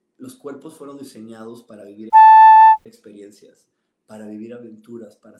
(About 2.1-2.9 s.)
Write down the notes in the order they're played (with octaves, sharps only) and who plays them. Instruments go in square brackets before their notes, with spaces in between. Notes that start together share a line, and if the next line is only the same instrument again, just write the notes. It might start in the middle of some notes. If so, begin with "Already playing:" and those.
[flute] A5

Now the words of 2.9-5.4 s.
experiencias, para vivir aventuras, para